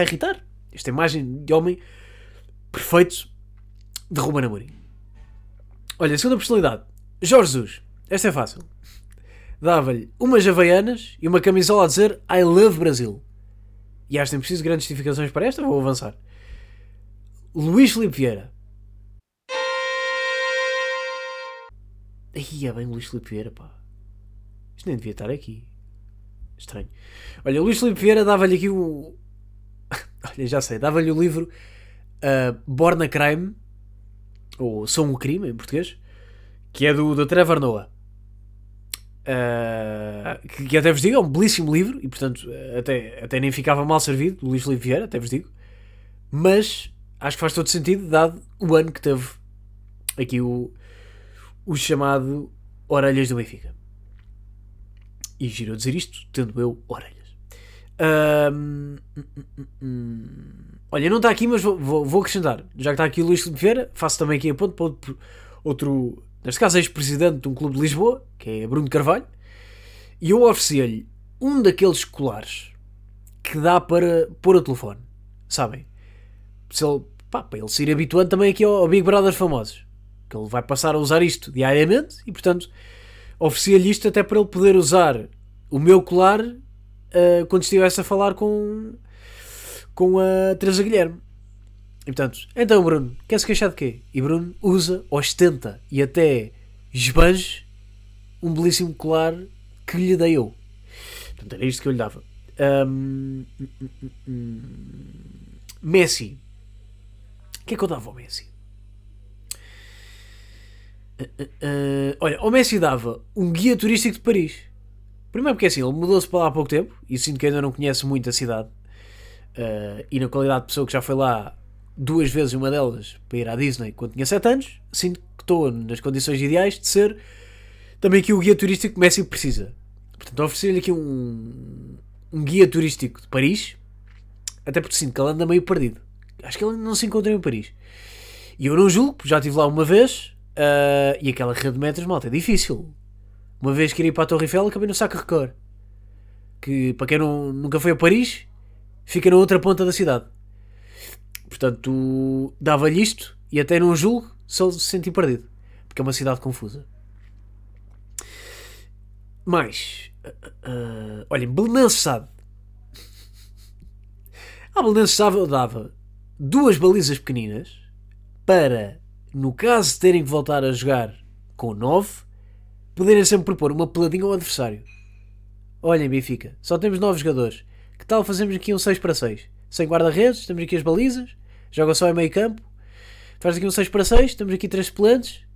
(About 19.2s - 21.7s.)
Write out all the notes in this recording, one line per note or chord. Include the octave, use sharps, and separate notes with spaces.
A#4 C5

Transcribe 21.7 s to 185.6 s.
Aí é bem Luís Filipe Vieira, pá. Isto nem devia estar aqui. Estranho. Olha, Luís Filipe Vieira dava-lhe aqui o. Olha, já sei, dava-lhe o livro uh, Born a Crime, ou Sou um Crime em português, que é do, do Trevor Noah. Uh, que, que, até vos digo, é um belíssimo livro e portanto até, até nem ficava mal servido, do Luís Filipe Vieira, até vos digo. Mas acho que faz todo sentido, dado o ano que teve aqui o, o chamado Orelhas do Benfica. E giro a dizer isto, tendo eu orelhas. Um, olha, não está aqui, mas vou, vou, vou, acrescentar. Já que está aqui o Luís Filipe Vieira, faço também aqui a ponto para outro, outro neste caso, ex-presidente de um clube de Lisboa, que é Bruno Carvalho, e eu ofereci-lhe um daqueles colares que dá para pôr o telefone. Sabem? Se ele, pá, para ele se ir habituando também aqui ao, Big Brother famosos que ele vai passar a usar isto diariamente e, portanto, oferecia-lhe isto até para ele poder usar o meu colar uh, quando estivesse a falar com, com a Teresa Guilherme. E, portanto, então, Bruno, quer se queixar de quê? E Bruno usa, ostenta e até esbanje um belíssimo colar que lhe dei eu. Portanto, era isto que eu lhe dava. Um, Messi. O que é que eu dava ao Messi? Uh, olha, o Messi dava um guia turístico de Paris. Primeiro porque assim, ele mudou-se para lá há pouco tempo e sinto que ainda não conhece muito a cidade. Uh, e na qualidade de pessoa que já foi lá, duas vezes uma delas para ir à Disney quando tinha 7 anos, sinto que estou nas condições ideais de ser também aqui o guia turístico que Messi precisa. Portanto, oferecer-lhe aqui um, um guia turístico de Paris, até porque sinto que ele anda meio perdido. Acho que ele não se encontra em Paris. E eu não julgo, já estive lá uma vez, uh, e aquela rede de metros, malta, é difícil. Uma vez queria ir para a Torre Eiffel, acabei no Sacre Record. Que, para quem não, nunca foi a Paris, fica na outra ponta da cidade. Portanto, dava-lhe isto, e até não julgo se ele se sentir perdido. Porque é uma cidade confusa. Mais. Uh, uh, olhem, Belenenses sabe. A Belenenses sabe eu dava duas balizas pequeninas para, no caso de terem que voltar a jogar com 9, poderem sempre propor uma peladinha ao adversário. Olhem, Benfica, só temos 9 jogadores. Que tal fazemos aqui um 6 para 6? Sem guarda-redes, temos aqui as balizas, joga só em meio campo, faz aqui um 6 para 6, temos aqui 3 suplentes